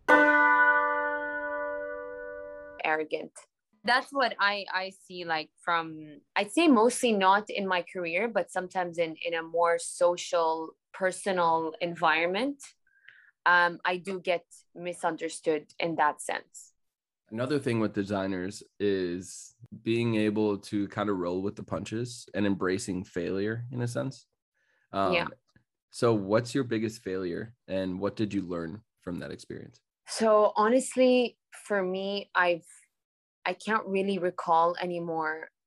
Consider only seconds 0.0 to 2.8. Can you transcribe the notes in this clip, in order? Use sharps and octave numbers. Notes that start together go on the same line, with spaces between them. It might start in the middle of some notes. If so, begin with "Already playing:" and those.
D4 B4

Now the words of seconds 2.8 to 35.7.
arrogant. That's what i i see like from i'd say mostly not in my career but sometimes in in a more social personal environment um i do get misunderstood in that sense. Another thing with designers is being able to kind of roll with the punches and embracing failure in a sense. Um, yeah so what's your biggest failure and what did you learn from that experience so honestly for me i've I can't really recall anymore